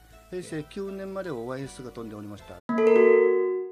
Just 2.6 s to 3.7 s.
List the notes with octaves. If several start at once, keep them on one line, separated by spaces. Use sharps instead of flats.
A#3
A4
A#4
F#4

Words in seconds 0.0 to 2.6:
平成9年までは OIS が飛んでおりました。